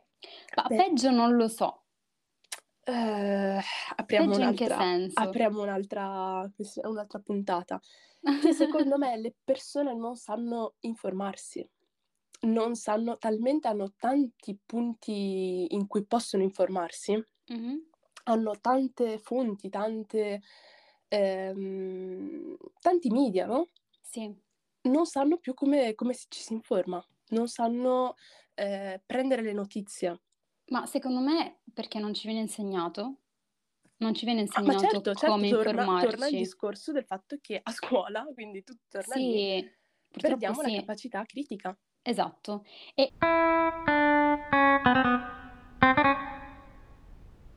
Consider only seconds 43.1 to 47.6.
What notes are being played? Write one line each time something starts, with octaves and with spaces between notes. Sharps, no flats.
E4
D4
C#4
B3
C4
B3
C4
D4
C#4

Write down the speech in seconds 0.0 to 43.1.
Ma Beh, peggio non lo so. Eh, apriamo, peggio un'altra, apriamo un'altra, un'altra puntata. Che secondo me le persone non sanno informarsi, non sanno, talmente hanno tanti punti in cui possono informarsi, mm-hmm. hanno tante fonti, tante ehm, tanti media, no? Sì. Non sanno più come, come ci si informa, non sanno eh, prendere le notizie. Ma secondo me perché non ci viene insegnato? Non ci viene insegnato ah, ma certo, certo, come torna, informarci. torna il discorso del fatto che a scuola, quindi tutto torna sì, lì, perdiamo sì. la capacità critica. Esatto. E